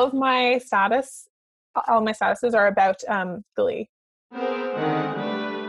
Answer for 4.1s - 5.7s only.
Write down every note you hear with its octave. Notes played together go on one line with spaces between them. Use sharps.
B3 C4 G#4 A#4 C5
D3 D#3 G#3 C4 F#5
G3 A3 D4 B4